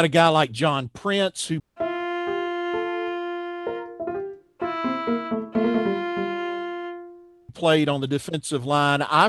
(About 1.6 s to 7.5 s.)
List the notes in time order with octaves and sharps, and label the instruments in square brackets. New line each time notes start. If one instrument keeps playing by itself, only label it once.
[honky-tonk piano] E4 [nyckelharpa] F4
[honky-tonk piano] G4
A4
A#4
E4
F4
G4
[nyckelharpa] E4 [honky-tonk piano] F4
[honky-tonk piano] C4
A#3
A3
[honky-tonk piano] A3 [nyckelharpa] F4
[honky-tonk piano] A#3
A3
G3
G3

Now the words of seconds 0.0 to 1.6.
a guy like John Prince who